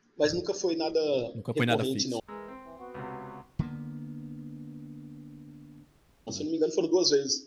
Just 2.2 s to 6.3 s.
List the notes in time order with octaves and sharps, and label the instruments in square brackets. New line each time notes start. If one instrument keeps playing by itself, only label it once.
[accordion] E3 A#4 E6 [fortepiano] G#3
[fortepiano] C4
[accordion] E3
B3 F#4
[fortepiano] C#2 C3
[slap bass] D3 A#3 B3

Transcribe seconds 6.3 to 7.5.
né? Se eu não me engano, foram duas vezes.